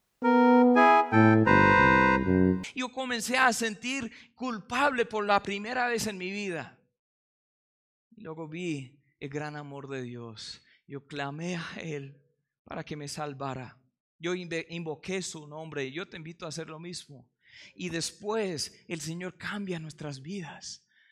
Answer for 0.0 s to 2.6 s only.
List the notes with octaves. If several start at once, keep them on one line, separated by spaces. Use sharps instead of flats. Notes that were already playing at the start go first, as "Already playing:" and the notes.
B3 A#4
E4 G#4 G#5
A2 A4 G5
G1 B4 C5 A#5
C2
F#2